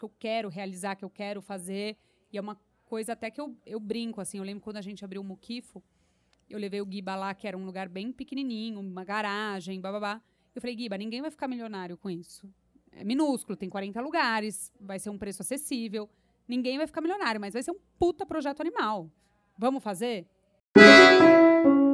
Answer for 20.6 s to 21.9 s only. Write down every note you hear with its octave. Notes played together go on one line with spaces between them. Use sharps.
G#3 E4 G#4 B4 E5
C#4
F#4
E4
C#4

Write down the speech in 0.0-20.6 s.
que eu quero realizar, que eu quero fazer. E é uma coisa até que eu, eu brinco, assim. Eu lembro quando a gente abriu o Muquifo, eu levei o Guiba lá, que era um lugar bem pequenininho, uma garagem, bababá. Eu falei, Guiba, ninguém vai ficar milionário com isso. É minúsculo, tem 40 lugares, vai ser um preço acessível. Ninguém vai ficar milionário, mas vai ser um puta projeto animal. Vamos fazer?